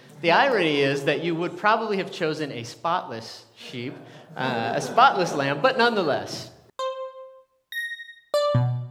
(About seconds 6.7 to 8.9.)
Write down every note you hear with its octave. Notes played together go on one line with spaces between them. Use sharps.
C5
A#6
D5
B2